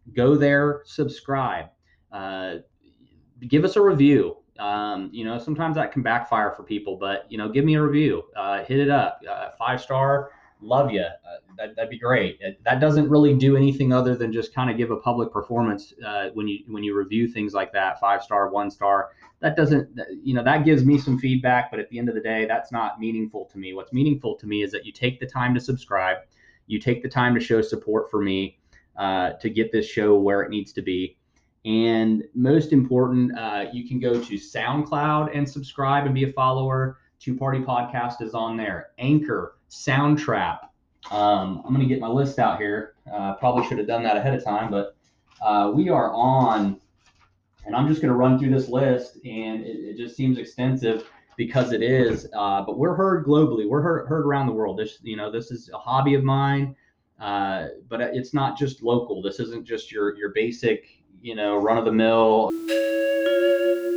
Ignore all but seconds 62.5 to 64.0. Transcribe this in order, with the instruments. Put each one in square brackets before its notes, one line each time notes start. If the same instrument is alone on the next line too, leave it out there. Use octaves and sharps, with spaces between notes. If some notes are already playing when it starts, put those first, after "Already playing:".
Already playing: [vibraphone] E4
[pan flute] C#5
[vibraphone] F4